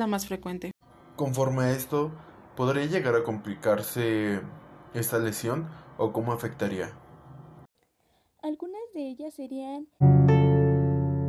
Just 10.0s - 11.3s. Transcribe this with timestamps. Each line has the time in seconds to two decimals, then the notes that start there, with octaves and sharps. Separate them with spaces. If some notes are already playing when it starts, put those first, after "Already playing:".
Already playing: F2 C#3 F#3 G#4
10.28 A4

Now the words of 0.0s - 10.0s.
la más frecuente. Conforme a esto, ¿podría llegar a complicarse esta lesión o cómo afectaría? Algunas de ellas serían